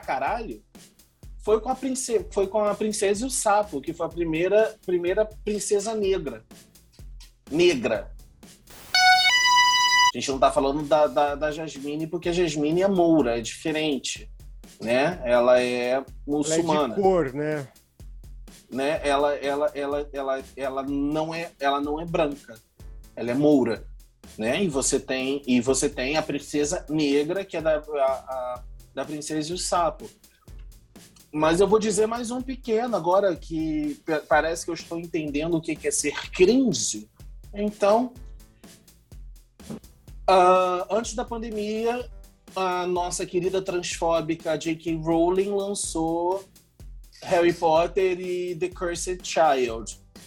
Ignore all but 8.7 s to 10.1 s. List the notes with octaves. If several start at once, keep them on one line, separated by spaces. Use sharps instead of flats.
F#5
B5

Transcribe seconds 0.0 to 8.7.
caralho, foi com a princesa, foi com a princesa e o sapo, que foi a primeira, primeira princesa negra. Negra. A